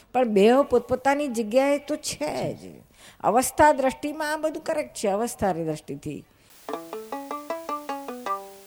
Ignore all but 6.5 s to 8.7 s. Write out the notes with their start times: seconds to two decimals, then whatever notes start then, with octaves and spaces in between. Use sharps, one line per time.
6.69 D3
6.73 E3
6.93 A3
7.12 C#4
7.31 D4
7.50 E4
7.69 D4
7.89 C#4
8.08 B3
8.26 G3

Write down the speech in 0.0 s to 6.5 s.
પણ બે પોતપોતાની જગ્યાએ તો છે જ. અવસ્થા દ્રષ્ટિમાં આ બધું કરેક્ટ છે અવસ્થાની દ્રષ્ટિથી.